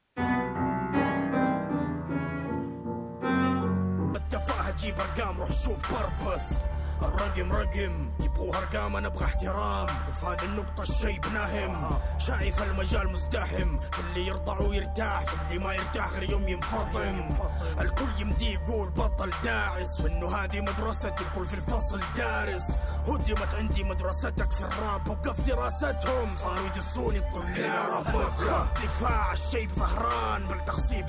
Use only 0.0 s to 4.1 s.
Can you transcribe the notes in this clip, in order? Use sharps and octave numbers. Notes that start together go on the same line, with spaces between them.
C2 B2 F#3 B3
C2 B2 F#3
G#2 E3 G3 A#3 C#4 D#4
G#2 E3 G3 A#3 C4 D#4
E2 C#3 E3 D4
E2 C#3 E3 C#4
A#2 F3 A#3
A#2 F3 A#3
F#2 C#3 F#3 A#3 C4
F#2 C#3 F#3 A#3
C3 D#3 G#3 B3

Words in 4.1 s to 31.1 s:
التفاهة جيب أرقام روح شوف بربس الرقم رقم. يبغوا ارقام أنا أبغى احترام. وفي هذه النقطة الشي بنهم شايف المجال مزدحم. في اللي يرضع ويرتاح في اللي ما يرتاح غير يوم ينفطم. الكل يمدي يقول بطل داعس. وإنه هذه مدرستي الكل في الفصل دارس. هدمت عندي مدرستك في الراب وقف دراستهم. صاروا يدسوني الطلاب. دفاع الشيب ظهران. بالتخصيب